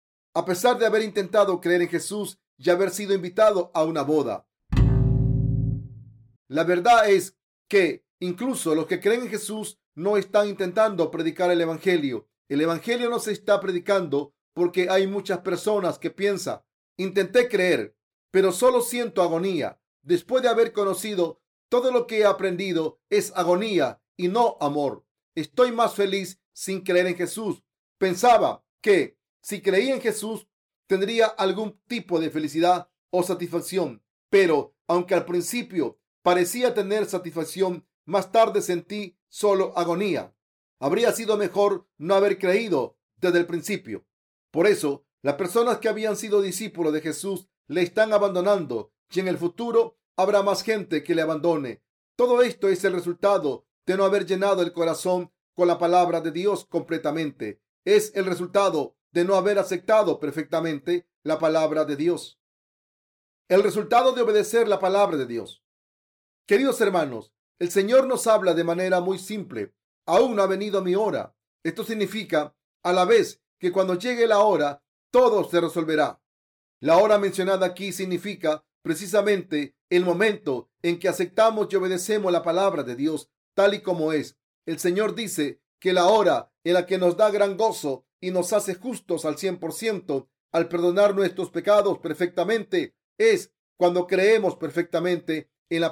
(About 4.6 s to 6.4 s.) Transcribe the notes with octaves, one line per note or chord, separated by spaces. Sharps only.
A1 C3